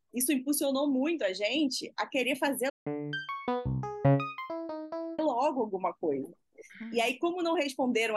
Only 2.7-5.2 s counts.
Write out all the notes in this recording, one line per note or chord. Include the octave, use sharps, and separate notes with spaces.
D3
G6
C#6
B3
C2
G#4
C#3
D#6
C6
E4
D#4
E4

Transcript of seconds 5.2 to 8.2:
logo alguma coisa. E aí, como não responderam